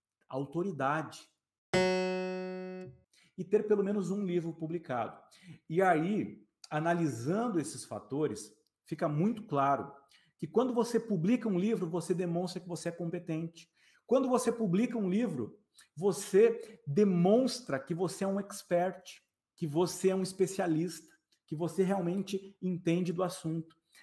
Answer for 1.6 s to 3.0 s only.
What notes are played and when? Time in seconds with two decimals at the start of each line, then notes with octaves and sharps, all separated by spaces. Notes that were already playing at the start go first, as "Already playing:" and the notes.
1.74 F#3